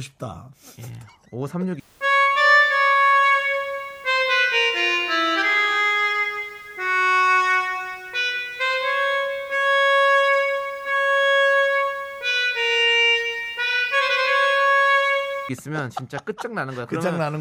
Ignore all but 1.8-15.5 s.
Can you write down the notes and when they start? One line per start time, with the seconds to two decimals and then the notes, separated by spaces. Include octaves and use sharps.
2.02 C#5
2.36 D5
2.70 C#5
4.06 C5
4.29 B4
4.52 A#4
4.75 F4
5.09 E4
5.36 G4
5.43 G#4
6.79 F#4
8.14 B4
8.60 C5
8.83 C#5
9.51 C#5
10.86 C#5
12.22 B4
12.56 A#4
13.58 B4
13.93 C#5
14.01 C5
14.09 B4
14.17 C5
14.27 C#5